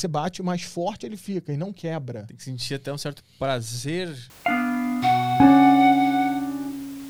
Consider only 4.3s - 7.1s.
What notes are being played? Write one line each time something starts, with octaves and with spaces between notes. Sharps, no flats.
B3 D4 F5
B2 F#4 F#5
C#4 D4 F#4 G#5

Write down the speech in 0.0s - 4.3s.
você bate, mais forte ele fica e não quebra. Tem que sentir até um certo prazer.